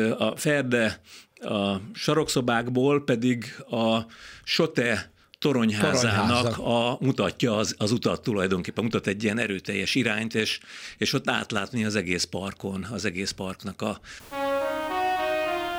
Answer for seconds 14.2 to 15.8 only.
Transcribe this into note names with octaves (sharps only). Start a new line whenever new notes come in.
C#4
D#4
F#4
D#4
F4